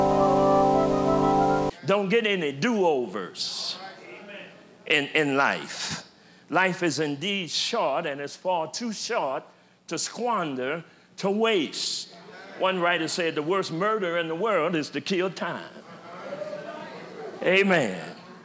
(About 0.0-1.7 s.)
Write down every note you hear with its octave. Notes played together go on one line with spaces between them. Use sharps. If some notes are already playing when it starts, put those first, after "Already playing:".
Already playing: D3 G3 C4
D#5
D5
C#5
D5
E5
D#5
E5
E5
F5
F5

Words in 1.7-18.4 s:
Don't get any do overs in, in life. Life is indeed short and it's far too short to squander, to waste. One writer said the worst murder in the world is to kill time. Amen.